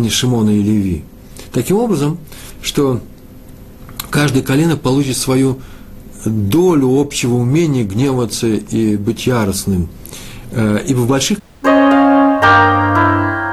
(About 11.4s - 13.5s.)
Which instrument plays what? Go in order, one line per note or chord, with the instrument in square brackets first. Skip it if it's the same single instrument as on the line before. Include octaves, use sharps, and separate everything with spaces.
[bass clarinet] C#4 [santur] C5 C#5 D#5
[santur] F5
[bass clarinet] G2 [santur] A#3 G5 A#5
[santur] E4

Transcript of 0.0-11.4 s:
не Шимона и Леви. Таким образом, что каждое колено получит свою долю общего умения гневаться и быть яростным. Ибо в больших